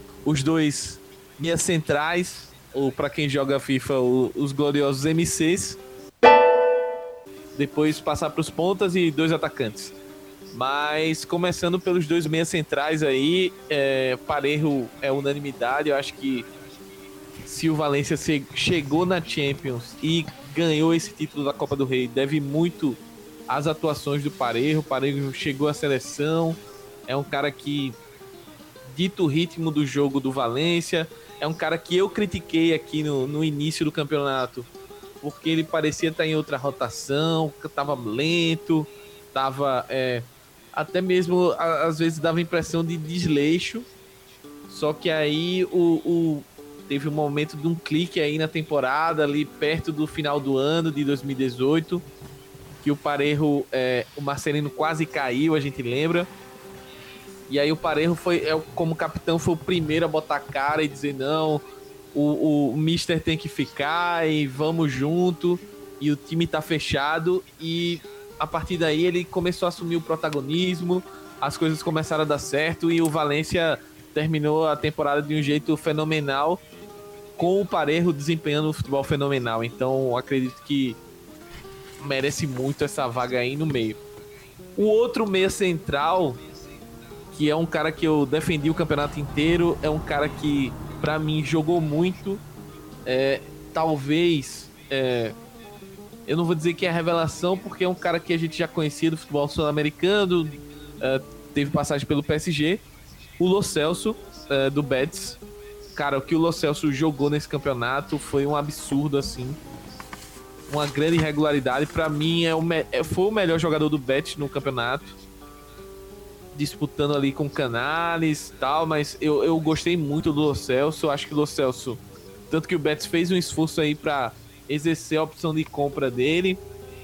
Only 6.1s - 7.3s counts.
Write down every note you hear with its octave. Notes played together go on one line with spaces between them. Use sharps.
B4 D5 E5 A5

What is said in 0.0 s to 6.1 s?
os dois minhas centrais, ou para quem joga FIFA, o, os gloriosos MCs.